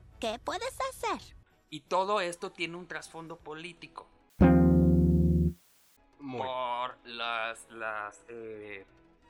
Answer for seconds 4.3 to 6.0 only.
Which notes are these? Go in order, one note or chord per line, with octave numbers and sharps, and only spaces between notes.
D#2 F3 A#3 C4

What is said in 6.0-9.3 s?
Muy. Por las, las eh,